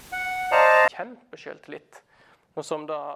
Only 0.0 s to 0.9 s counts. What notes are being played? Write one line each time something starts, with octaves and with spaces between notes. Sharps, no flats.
F#5
C5 D5 D#5 F5 A5 A#5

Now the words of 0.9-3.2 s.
kjempesjøltillit. Og som da